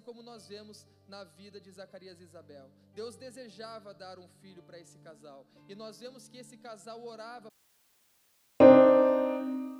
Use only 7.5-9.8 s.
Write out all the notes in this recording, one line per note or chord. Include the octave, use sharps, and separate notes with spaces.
C4 D4 D#4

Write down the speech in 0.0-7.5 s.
como nós vemos na vida de Zacarias e Isabel. Deus desejava dar um filho para esse casal, e nós vemos que esse casal orava